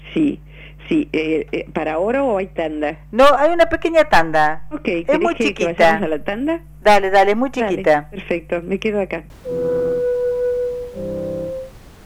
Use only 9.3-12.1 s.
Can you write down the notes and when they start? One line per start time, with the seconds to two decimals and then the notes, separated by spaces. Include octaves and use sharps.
9.46 E2 C3 F3 B4
10.94 G2 E3 G3 C5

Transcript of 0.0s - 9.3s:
sí. Sí, eh, eh, ¿para ahora o hay tanda? No, hay una pequeña tanda. Ok, es muy chiquita. a la tanda? Dale, dale, es muy chiquita. perfecto, me quedo acá.